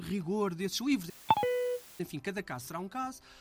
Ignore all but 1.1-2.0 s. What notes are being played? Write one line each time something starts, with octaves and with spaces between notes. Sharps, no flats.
A5
G#5
B4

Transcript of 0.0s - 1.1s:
rigor desses livros.